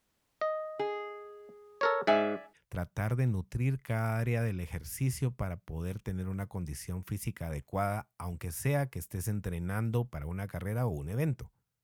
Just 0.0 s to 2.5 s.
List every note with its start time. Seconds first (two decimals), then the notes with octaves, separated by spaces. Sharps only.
0.41 D#5
0.79 G#4
1.81 A4 A#4 C#5
2.07 G#2 D5 E5 G#5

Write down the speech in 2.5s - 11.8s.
tratar de nutrir cada área del ejercicio para poder tener una condición física adecuada, aunque sea que estés entrenando para una carrera o un evento.